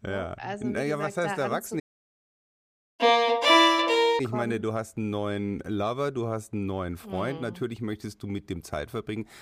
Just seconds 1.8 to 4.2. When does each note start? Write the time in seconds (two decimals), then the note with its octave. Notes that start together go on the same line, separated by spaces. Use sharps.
3.00 A#3
3.42 E4 D5
3.88 A#4